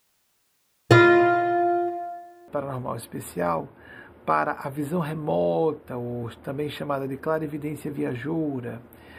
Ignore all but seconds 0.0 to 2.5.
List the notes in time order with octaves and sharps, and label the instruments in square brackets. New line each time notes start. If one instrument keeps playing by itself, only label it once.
[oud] F4 D#5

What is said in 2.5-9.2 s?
paranormal especial para a visão remota, ou também chamada de clarividência viajoura,